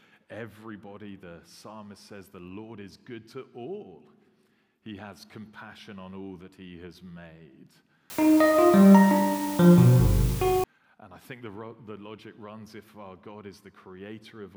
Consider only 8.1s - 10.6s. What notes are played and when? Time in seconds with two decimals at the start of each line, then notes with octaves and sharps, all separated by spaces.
8.18 D#4
8.40 D#5
8.59 F4
8.74 G3
8.95 A#5
9.11 D4
9.59 F3
9.78 B2
10.00 G1
10.41 F#4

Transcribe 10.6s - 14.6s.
And I think the, ro- the logic runs if our God is the creator of